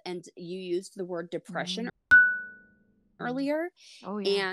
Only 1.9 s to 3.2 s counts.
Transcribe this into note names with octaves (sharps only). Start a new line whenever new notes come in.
F#6